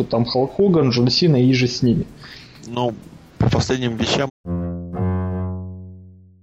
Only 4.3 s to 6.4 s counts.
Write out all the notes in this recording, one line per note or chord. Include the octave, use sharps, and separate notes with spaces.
F2
F#2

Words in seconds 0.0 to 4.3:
там Халк Хоган, Джон Сина и же с ними. Ну, по последним вещам